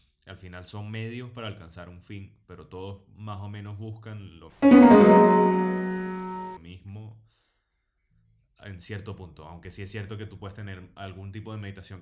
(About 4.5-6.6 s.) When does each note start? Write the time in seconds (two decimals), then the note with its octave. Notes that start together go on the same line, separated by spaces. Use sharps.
4.62 C#4
4.71 B3
4.81 A#3
4.91 G#3
5.00 F#3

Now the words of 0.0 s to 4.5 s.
al final son medios para alcanzar un fin, pero todos más o menos buscan lo